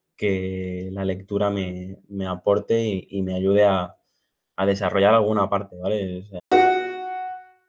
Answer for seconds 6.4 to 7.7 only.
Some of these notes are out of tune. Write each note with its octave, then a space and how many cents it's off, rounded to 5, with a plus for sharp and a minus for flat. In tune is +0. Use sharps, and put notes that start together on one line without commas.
F#4 +0 F#5 +0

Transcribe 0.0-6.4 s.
que la lectura me, aporte y, me ayude a, desarrollar alguna parte, ¿vale?